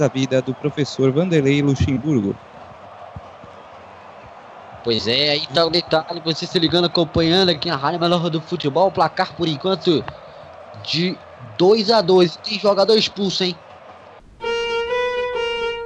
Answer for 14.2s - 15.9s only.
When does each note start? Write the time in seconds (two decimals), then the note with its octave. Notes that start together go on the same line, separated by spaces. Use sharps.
14.42 A#4
14.89 B4
15.34 A#4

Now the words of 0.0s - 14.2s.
a vida do professor Vanderlei Luxemburgo. Pois é, aí tá o detalhe, você se ligando, acompanhando aqui na Rádio Melhor do Futebol, placar por enquanto de 2 a 2 Tem jogador expulso, hein?